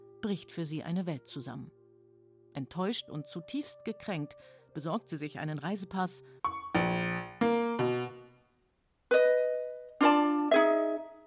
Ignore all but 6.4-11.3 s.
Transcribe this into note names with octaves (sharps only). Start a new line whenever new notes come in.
C#6
A#1
A#3
B2
B4 D#5
D4 F4 D5 A5
D#4 G#4 E5